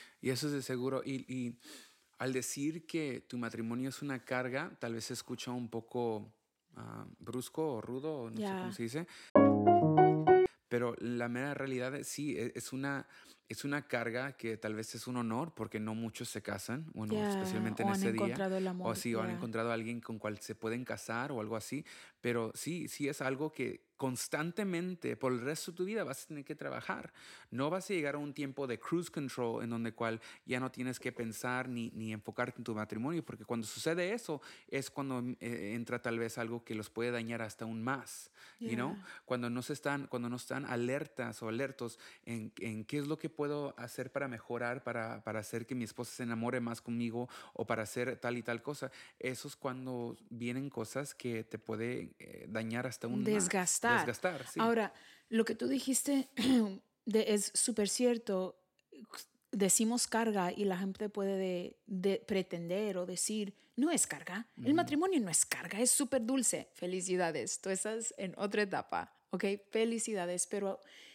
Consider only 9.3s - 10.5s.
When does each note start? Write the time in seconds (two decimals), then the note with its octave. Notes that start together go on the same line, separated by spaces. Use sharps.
9.35 G#2 C#4 C#5
9.66 F4 F5
9.82 D#3
9.97 F#4 F#5
10.27 F#4 F#5